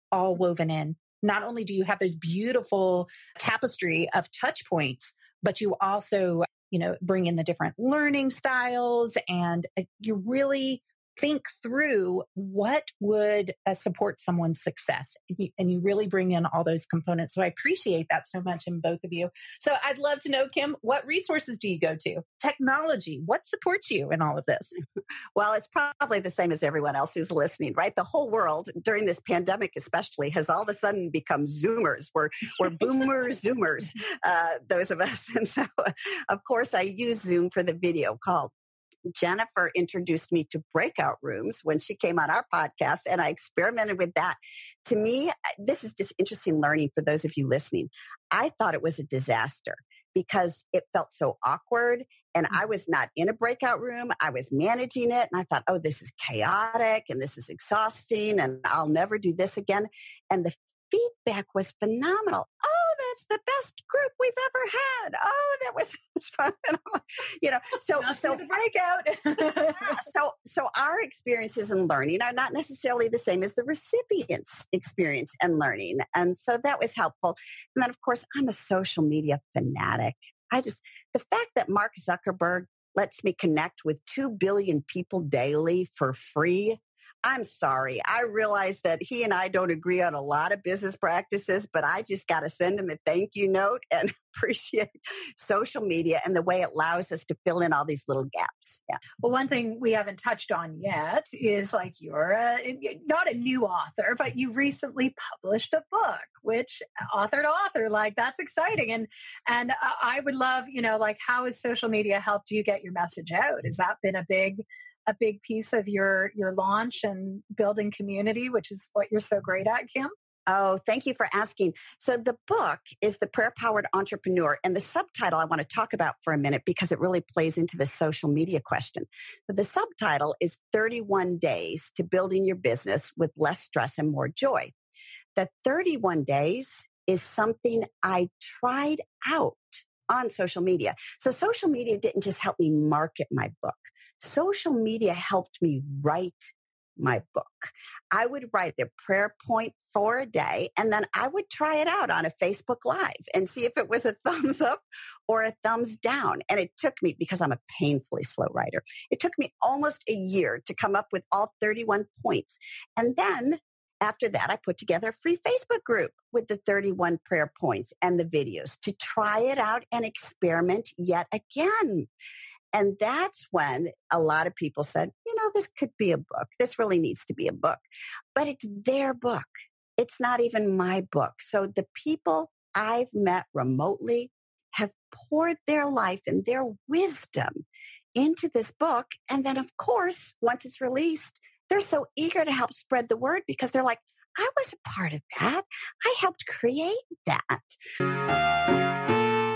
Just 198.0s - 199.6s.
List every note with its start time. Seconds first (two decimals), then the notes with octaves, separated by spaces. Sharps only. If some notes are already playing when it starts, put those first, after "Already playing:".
Already playing: C#3 F#3
198.28 D#2 F5
198.68 C#3 F#3
199.07 A#2 A4